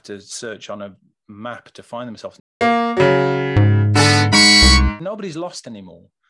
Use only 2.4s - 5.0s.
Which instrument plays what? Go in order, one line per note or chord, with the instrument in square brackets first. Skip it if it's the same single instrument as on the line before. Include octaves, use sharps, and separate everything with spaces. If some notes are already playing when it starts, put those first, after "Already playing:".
[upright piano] A#3
C#3 F#3
[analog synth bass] G#2
[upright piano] D3 A4 [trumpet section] B3
[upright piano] G#2 [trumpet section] B5 C#6
[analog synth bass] C2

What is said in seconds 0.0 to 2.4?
to search on a map to find themselves.